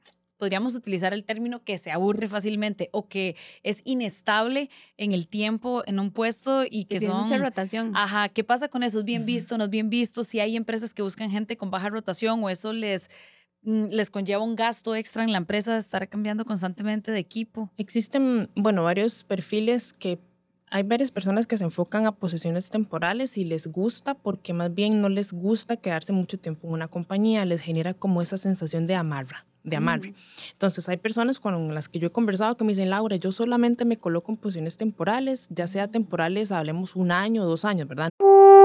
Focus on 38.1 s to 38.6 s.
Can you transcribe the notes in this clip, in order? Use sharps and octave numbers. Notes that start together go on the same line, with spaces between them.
G4